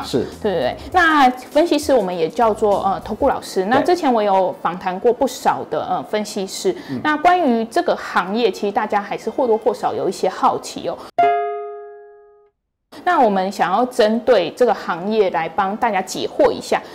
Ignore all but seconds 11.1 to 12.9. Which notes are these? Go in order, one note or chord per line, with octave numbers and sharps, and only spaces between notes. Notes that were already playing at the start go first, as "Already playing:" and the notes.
G#4 F5